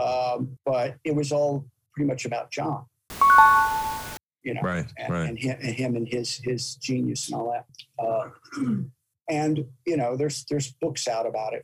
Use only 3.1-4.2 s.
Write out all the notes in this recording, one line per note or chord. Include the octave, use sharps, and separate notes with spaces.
C#6
F#6
A5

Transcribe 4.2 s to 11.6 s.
you know Right. and, Right. and, him, and him and his his genius and all that. Uh, and you know, there's there's books out about it.